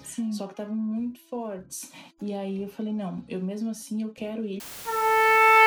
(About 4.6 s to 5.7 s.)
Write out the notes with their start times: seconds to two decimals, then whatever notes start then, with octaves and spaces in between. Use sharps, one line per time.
4.87 A4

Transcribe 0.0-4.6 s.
Sim. Só que estavam muito fortes. E aí eu falei, não, eu mesmo assim eu quero ir.